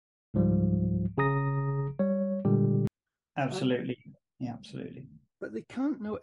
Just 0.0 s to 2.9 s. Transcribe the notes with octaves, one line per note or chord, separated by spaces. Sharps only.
C#2 G#2 F3 G3
G1 C#3 G#4 A#5 D#6 A#6
G3 C#5
A#2 D3 G3 G#3 G4